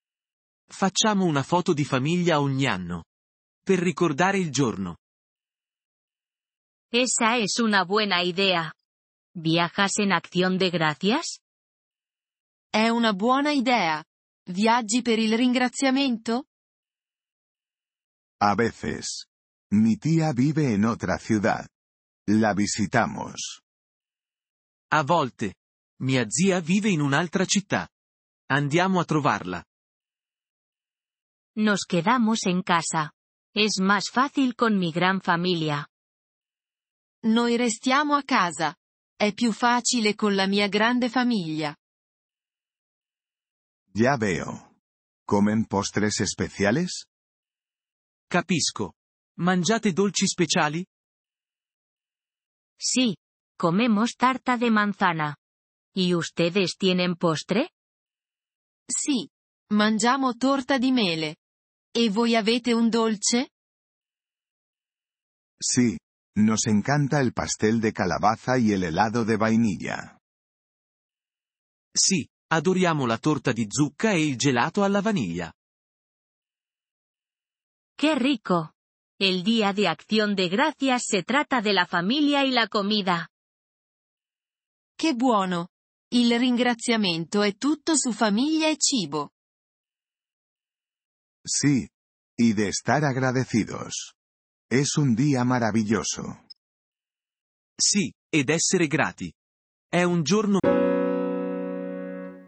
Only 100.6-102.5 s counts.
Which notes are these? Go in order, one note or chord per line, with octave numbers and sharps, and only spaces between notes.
F#3 B3 C#4 C#5